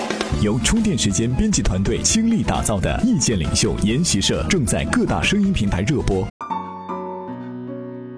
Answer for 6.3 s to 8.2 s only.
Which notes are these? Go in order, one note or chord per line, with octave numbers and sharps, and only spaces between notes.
D6
F#2 A5 C#6
F#3 B5 D6
B2
C#4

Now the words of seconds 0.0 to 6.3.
由充电时间编辑团队倾力打造的意见领袖研习社正在各大声音平台热播。